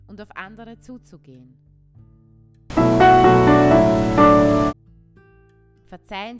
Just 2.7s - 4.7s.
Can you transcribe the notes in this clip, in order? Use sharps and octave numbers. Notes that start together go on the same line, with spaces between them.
B2 F#3 A3 E4 E5
F#4 F#5
B2 F#3 A3 F#4 F#5
D4 D5
A2 F#3 A3 E4 E5
A2 F#3 A3 D4 D5